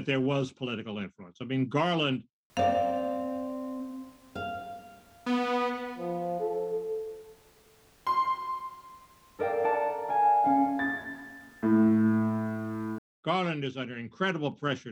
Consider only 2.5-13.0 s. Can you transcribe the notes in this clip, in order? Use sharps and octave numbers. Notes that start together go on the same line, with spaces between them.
C4 D5 F5
F5
B3
F3
A4
C6
A4 A#4 D5 F5 G5
D5 F#5 A5 A#5
F5 G#5 A5
C#4 F5
A6
A2